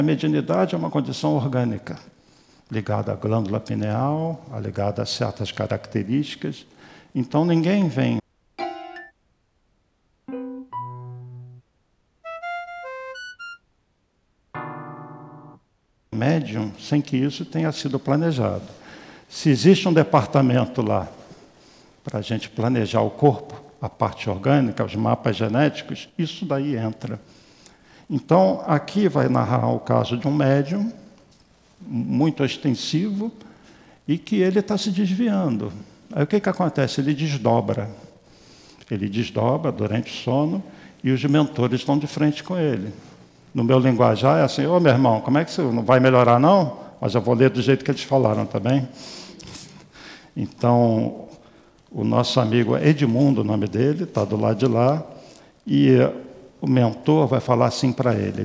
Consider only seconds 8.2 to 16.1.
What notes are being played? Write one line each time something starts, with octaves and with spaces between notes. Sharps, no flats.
E4 F4 E5 F#5 G5
A6
C4 B4
B2 B5
E5
F5
F5
C5
F#6
F6
B2 D3 D#3 D4 F4